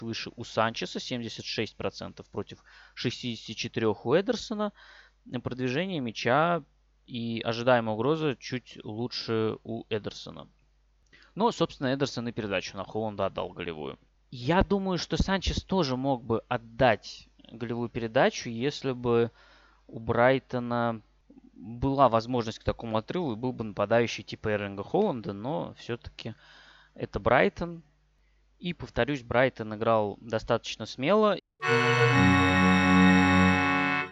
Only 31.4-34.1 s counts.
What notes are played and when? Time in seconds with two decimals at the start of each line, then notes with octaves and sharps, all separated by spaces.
31.62 B2 D3 F#4 A#4 F#6
32.10 F#2 C#4 A#6